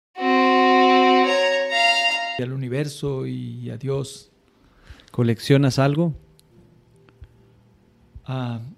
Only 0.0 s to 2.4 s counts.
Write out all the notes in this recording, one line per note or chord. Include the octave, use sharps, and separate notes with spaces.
C4 F#4
C#5 A#5
F5 A#5